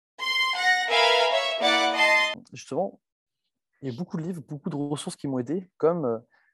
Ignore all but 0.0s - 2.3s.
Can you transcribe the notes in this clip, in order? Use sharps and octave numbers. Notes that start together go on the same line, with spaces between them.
C6
F#5 A#6
A#4 B4 E5 F5 G#5 B5
C#5 E5
A#3 E4 D5 F#5 D6 C#7
D#5 A5 C6